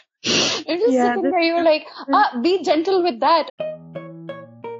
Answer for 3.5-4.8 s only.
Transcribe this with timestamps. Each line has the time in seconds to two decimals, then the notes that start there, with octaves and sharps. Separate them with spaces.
3.60 E2 D#5
3.95 E3 C#5
4.29 A#2 C#5
4.64 A#2 A#4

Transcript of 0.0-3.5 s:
You're just Yeah, sitting there. You were like, ah, be gentle with that.